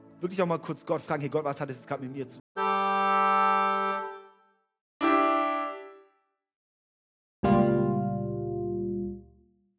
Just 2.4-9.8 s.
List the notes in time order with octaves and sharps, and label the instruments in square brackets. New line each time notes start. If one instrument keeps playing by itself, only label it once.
[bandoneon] G3 G4 A4 G6
[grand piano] D4 E4 G4
[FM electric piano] C#2 A#2 G3 F4